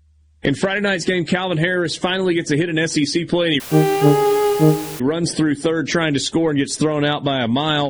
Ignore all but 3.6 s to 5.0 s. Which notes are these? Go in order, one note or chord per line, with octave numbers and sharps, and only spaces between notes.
D#3 G4
D3 G#4
D#3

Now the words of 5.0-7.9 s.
runs through third trying to score and gets thrown out by a mile.